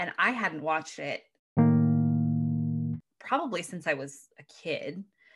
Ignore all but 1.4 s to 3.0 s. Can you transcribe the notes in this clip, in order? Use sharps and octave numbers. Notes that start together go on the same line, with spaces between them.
A2 D#3 A#3